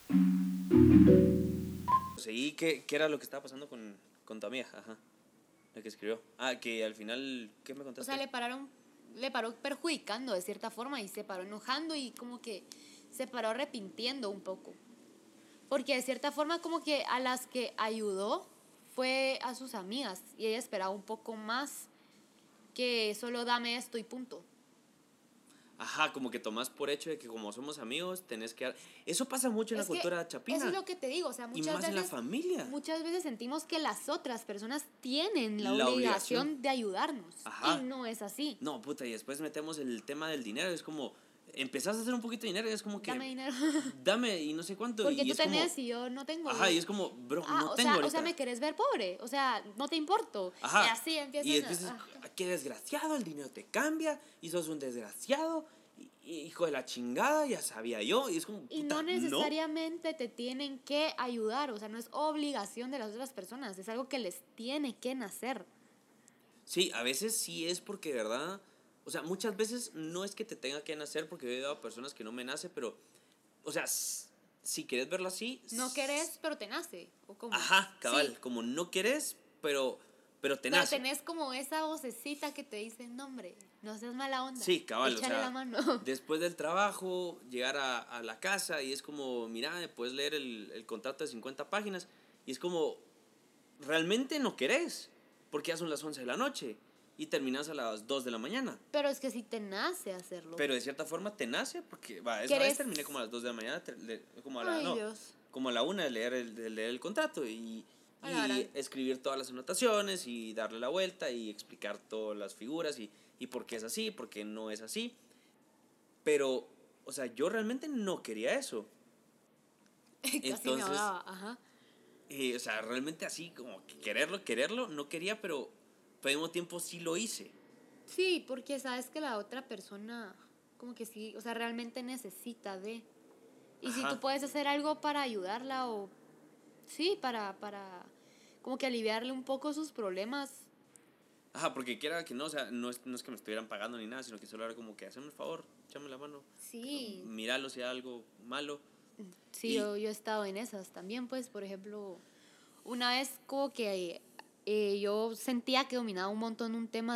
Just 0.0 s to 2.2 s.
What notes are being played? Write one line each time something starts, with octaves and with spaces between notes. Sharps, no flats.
F#3 C4 C#4
F2 B2 B3 C4 D#4 F4
F#3 G#3 C4 D4 D#4
E3 F#4 B4 C#5
B5 C6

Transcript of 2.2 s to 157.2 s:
seguí, ¿qué, qué era lo que estaba pasando con, con tu amiga? Ajá. La que escribió. Ah, que al final, ¿qué me O contaste? sea, le pararon, le paró perjudicando de cierta forma y se paró enojando y como que se paró arrepintiendo un poco. Porque de cierta forma como que a las que ayudó fue a sus amigas y ella esperaba un poco más que solo dame esto y punto. Ajá, como que tomás por hecho de que como somos amigos, tenés que... Eso pasa mucho en la Es que cultura chapina. Eso es lo que te digo, o sea, y muchas más veces en la familia. muchas veces sentimos que las otras personas tienen la, La obligación, obligación. de ayudarnos Ajá. y no es así. No, puta, y después metemos el tema del dinero. Es como, empezás a hacer un poquito de dinero y es como que... Dame dinero. Dame y no sé cuánto. Porque y tú es como- tenés y yo no tengo. Ajá, y es como, bro, Ah, no o, tengo sea, o sea, me querés ver pobre. O sea, no te importo. Ajá. Y así empiezan Y a- después, ah. es, qué desgraciado, el dinero te cambia y sos un desgraciado. hijo de la chingada, ya sabía yo. Y es como, Y puta, no necesariamente te tienen que ayudar. O sea, no es obligación de las otras personas. Es algo que les tiene que nacer. Sí, a veces sí es porque, de ¿verdad? O sea, muchas veces no es que te tenga que nacer porque he dado a personas que no me nace, pero, o sea, si quieres verlo así. No querés, pero te nace. ¿O cómo? Ajá, cabal. Sí, Como no querés, pero, pero te pero nace. tenés como esa vocecita que te dice, no, hombre, no seas mala onda. Sí, cabal, o Échale sea, la mano. después del trabajo, llegar a, a la casa y es como, mira, puedes leer el, el contrato de 50 páginas y es como, realmente no querés, porque ya son las 11 de la noche y terminas a las 2 de la mañana. Pero es que si te nace hacerlo. Pero de cierta forma te nace, porque, va, esa vez terminé como a las 2 de la mañana, como a la, Ay, no, Dios. como a la 1 de leer el, de leer el contrato y, y escribir todas las anotaciones y darle la vuelta y explicar todas las figuras y, y por qué es así, por qué no es así. Pero, o sea, yo realmente no quería eso. Casi me entonces- ahogaba. Ajá. Eh, o sea, realmente así, como que quererlo, quererlo, no quería, pero, pero al mismo tiempo sí lo hice. Sí, porque sabes que la otra persona, como que sí, o sea, realmente necesita de. Y si tú puedes hacer algo para ayudarla o. Sí, para, para. Como que aliviarle un poco sus problemas. Ajá, porque quiera que no, o sea, no es, no es que me estuvieran pagando ni nada, sino que solo era como que hazme el favor, échame la mano. Sí. Míralo si hay algo malo. Sí, Y- yo, yo he estado en esas también, pues, por ejemplo, una vez como que eh, yo sentía que dominaba un montón un tema